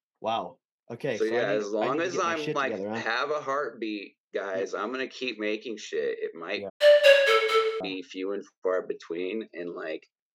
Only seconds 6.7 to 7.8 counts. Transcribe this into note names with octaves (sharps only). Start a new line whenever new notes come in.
D5
C#5
A4
A4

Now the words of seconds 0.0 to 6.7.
wow. Okay, so, I yeah, need- as long as I'm like together, huh? have a heartbeat, guys, I'm gonna keep making shit. It might Yeah.